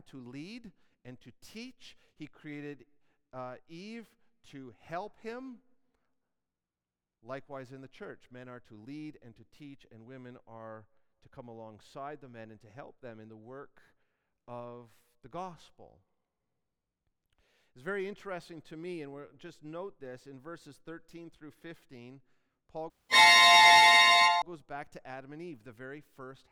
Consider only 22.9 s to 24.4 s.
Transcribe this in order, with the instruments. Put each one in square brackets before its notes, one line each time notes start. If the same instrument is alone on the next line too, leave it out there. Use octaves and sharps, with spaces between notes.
[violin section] F5 A5 C6 A#6 C#7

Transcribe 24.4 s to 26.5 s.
goes back to Adam and Eve, the very first